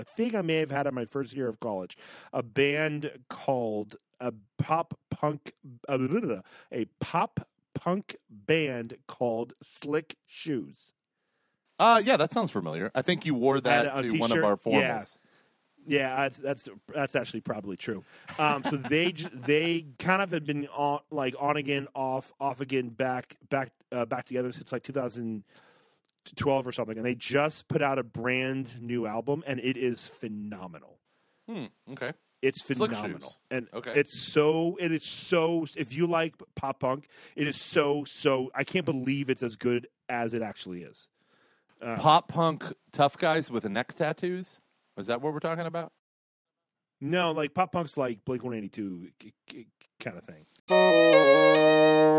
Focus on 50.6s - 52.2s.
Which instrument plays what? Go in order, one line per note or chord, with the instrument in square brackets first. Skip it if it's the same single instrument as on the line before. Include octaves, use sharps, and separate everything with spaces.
[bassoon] F#3 [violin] D#5
[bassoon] E3
[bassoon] D#3 [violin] C#5
[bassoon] C#3
D#3
[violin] D#5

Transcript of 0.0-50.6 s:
I think I may have had it in my first year of college. A band called a pop punk, a pop punk band called Slick Shoes. Uh, yeah, that sounds familiar. I think you wore that to one of our formals. Yeah. Yeah, that's that's that's actually probably true. Um, so they they kind of had been on like on again, off, off again, back back uh, back together since like 2012 or something, and they just put out a brand new album, and it is phenomenal. Hmm, okay. It's phenomenal, and Okay. it's so it is so. If you like pop punk, it is so so. I can't believe it's as good as it actually is. Uh, pop punk tough guys with neck tattoos. Is that what we're talking about? No, like pop punk's like Blink 182 kind of thing.